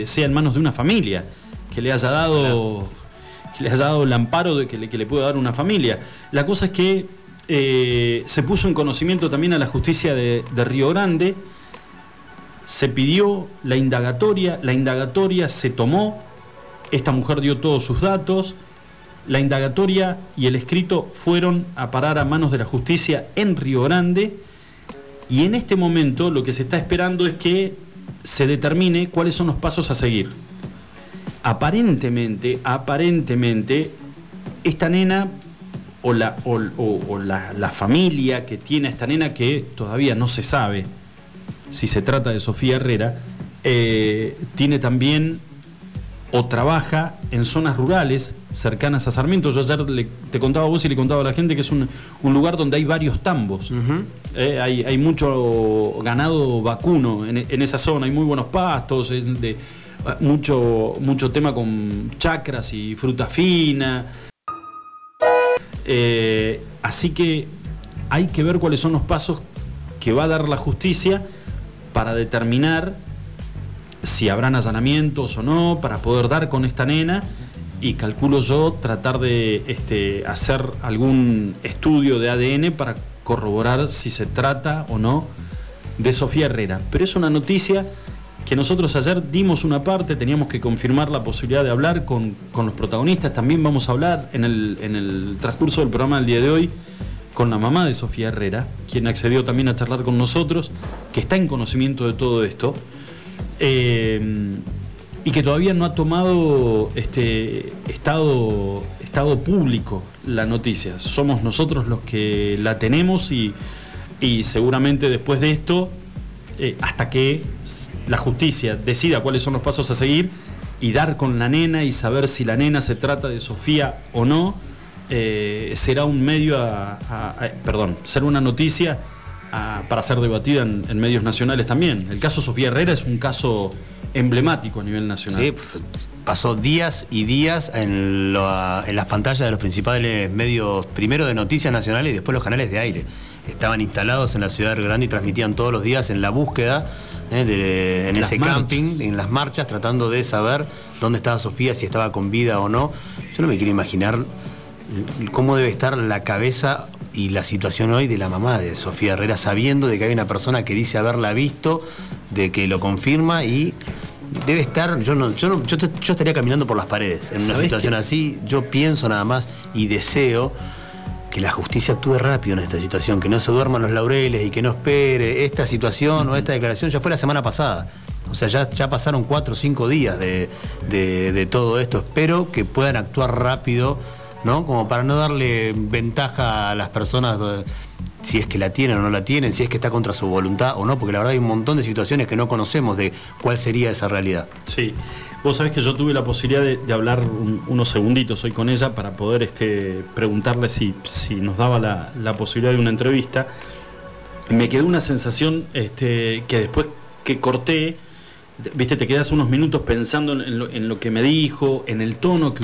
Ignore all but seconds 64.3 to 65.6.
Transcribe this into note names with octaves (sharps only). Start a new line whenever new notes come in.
D#6
B4 D#5 F5 G#5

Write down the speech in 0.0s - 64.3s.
sea en manos de una familia, que le haya dado. que le haya dado el amparo de que le, que le pueda dar una familia. La cosa es que eh, se puso en conocimiento también a la justicia de, Río Grande, se pidió la indagatoria, la indagatoria se tomó, esta mujer dio todos sus datos, la indagatoria y el escrito fueron a parar a manos de la justicia en Río Grande y en este momento lo que se está esperando es que se determine cuáles son los pasos a seguir. Aparentemente, aparentemente, esta nena o, la, o, la, familia que tiene a esta nena que todavía no se sabe si se trata de Sofía Herrera, eh, tiene también o trabaja en zonas rurales cercanas a Sarmiento. Yo ayer te contaba a vos y le contaba a la gente que es un, lugar donde hay varios tambos. Eh, hay, mucho ganado vacuno en, esa zona, hay muy buenos pastos, de, mucho, mucho tema con chacras y fruta fina.